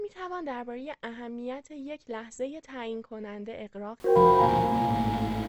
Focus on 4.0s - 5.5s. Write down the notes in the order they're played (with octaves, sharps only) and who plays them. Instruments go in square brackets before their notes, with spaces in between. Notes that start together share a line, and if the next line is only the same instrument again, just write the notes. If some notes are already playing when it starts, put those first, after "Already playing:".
[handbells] F#4 C5 G5 [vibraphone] A#4
[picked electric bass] F1 F3 [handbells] F5 [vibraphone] B5
[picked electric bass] E1 D2 A#2 [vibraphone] F5 G#5 [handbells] A#5
[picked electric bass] B2 A#3
G#1 A2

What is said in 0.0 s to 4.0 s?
می‌توان درباره اهمیت یک لحظه تعیین کننده اقراق